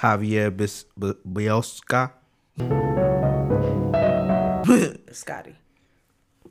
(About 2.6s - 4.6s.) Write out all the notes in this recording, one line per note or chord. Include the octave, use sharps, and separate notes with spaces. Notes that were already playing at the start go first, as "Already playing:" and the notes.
Already playing: B2 E3
C#2 A4
F#3 C#5
C#2 D#5
G#2 B4
F#3
E5
F#3 D#5
F#3 E5